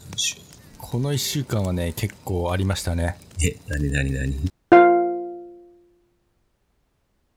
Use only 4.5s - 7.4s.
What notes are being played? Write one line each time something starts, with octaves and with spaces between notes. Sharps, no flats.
F4 F5